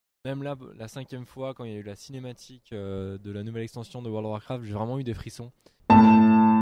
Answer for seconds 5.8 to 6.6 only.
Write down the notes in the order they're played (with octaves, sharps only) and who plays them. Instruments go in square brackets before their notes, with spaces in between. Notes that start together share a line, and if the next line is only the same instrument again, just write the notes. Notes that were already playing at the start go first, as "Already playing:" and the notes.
[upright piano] A2 A5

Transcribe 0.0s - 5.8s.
même là, la cinquième fois, quand il y a eu la cinématique euh, de la nouvelle extension de World of Warcraft, j'ai vraiment eu des frissons.